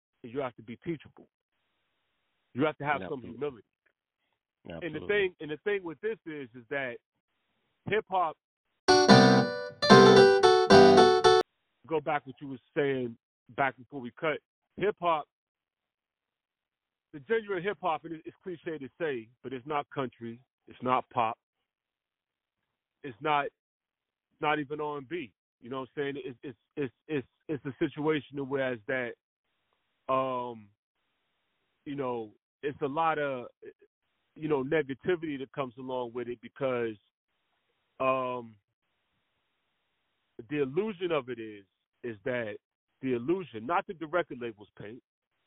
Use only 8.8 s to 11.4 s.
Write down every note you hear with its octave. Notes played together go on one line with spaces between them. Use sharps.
D4 F#4
C2 C3 G3 B3 B4 D5
D5
C2 C3 G3 B3 A4 C5
A4
G4 B4
F#4 A4
G2 E3 B3 G4 B4
F#4 A4
F#4 A4